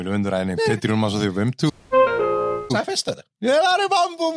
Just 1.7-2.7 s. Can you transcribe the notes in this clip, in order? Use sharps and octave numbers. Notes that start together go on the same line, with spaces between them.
A#2 C5
A#4
F3 G#4 C5
A#2